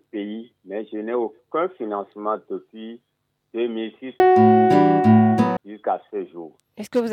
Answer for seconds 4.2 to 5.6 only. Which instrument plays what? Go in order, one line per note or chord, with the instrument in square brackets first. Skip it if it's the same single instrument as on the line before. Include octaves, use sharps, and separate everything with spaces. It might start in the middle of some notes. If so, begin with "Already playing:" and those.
Already playing: [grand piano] F#4
[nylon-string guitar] A2
E3 G3 D4 G4
A2
F#3 B3